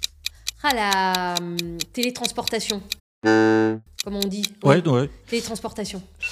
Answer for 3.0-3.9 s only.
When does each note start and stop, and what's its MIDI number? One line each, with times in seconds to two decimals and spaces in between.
3.25 3.72 45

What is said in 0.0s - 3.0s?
Ah, la hum, télétransportation,